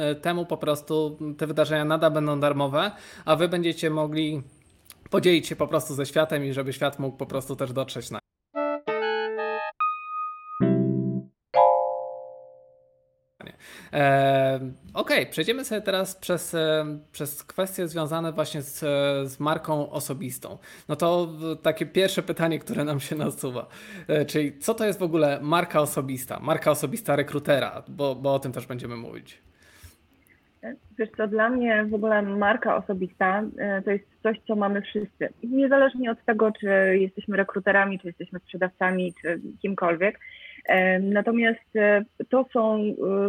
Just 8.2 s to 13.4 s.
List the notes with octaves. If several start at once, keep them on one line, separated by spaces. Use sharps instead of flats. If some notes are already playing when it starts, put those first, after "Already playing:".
D4 E5
A3 A4 D#5
G#5 F#6
D#5 G#5 A5
D#6
C3 F#3 G3 E4
C5 D5 F5 G#5 A5 B5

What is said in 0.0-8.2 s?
temu po prostu te wydarzenia nadal będą darmowe, a wy będziecie mogli podzielić się po prostu ze światem i żeby świat mógł po prostu też dotrzeć na